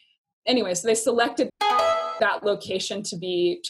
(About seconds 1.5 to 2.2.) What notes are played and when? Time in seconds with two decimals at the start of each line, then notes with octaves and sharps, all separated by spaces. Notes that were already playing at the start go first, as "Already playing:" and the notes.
1.61 G#4
1.70 B3
1.79 E5